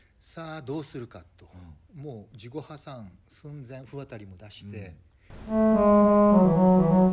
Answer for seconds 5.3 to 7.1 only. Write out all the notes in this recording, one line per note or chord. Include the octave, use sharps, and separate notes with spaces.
A3
G#3
G#3
F#3
E3
F#3
E3
F#3